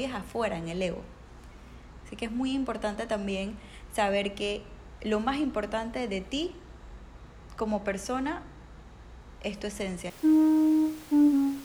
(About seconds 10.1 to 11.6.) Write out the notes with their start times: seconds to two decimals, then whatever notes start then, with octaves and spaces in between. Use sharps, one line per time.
10.23 D#4
11.11 D4
11.32 C#4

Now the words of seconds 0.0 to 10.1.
es afuera, en el ego. Así que es muy importante también saber que lo más importante de ti como persona es tu esencia